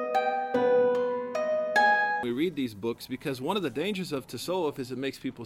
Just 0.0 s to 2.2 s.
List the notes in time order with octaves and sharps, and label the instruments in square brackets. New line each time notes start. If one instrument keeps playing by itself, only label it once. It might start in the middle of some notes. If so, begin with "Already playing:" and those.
Already playing: [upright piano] B3 [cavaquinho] D#5
[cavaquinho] G5
[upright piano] B3 [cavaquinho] B4
[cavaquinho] C6
D#5
G#5